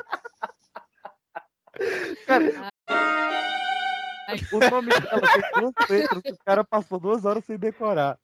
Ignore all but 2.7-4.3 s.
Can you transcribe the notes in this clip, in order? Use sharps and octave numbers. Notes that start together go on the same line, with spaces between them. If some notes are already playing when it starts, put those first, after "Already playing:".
D#4 F5
F#5 G5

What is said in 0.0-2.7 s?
Cara,